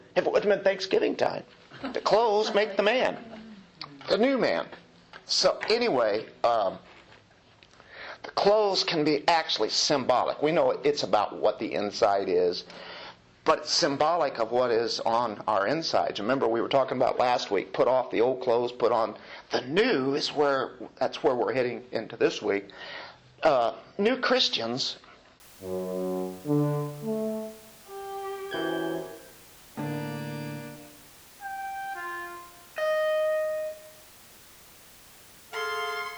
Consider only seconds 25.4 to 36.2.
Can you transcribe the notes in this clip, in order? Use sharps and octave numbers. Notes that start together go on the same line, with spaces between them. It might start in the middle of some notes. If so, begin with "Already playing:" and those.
F#2
D3
A3
G4
F#2 C3 E3 G6 G#6
A2 D3 A#3 D4
G5
F4
D#5
G#4 A4 F5 C6